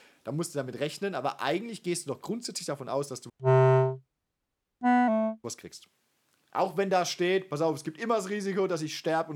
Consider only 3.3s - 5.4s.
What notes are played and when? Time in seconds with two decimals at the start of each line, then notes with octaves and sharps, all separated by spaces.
3.42 C3
4.84 B3
5.08 A3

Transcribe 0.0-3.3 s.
Da musst du damit rechnen, aber eigentlich gehst du doch grundsätzlich davon aus, dass du